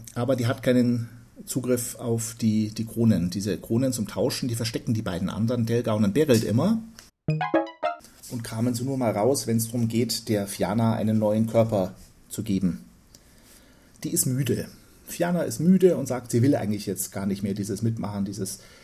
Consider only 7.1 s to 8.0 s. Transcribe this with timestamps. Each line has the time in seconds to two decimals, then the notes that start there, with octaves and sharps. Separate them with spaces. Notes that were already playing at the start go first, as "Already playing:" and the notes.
7.28 D#3 D#7
7.41 F#5 G#5 B5 C6
7.54 E4 C#5 D#5 E5 G#5
7.67 B5
7.83 D#4 D#5 F5 E6 F6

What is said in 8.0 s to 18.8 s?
und kamen so nur mal raus, wenn es darum geht, der Fiana einen neuen Körper zu geben. Die ist müde. Fiana ist müde und sagt, sie will eigentlich jetzt gar nicht mehr dieses Mitmachen, dieses